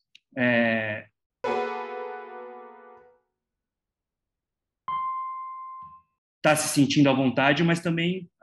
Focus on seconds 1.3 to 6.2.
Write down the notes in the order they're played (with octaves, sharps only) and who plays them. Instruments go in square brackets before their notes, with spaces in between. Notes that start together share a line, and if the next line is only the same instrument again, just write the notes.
[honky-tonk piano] A#3 B3 F#4 G#4 A4 B4
[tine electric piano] C6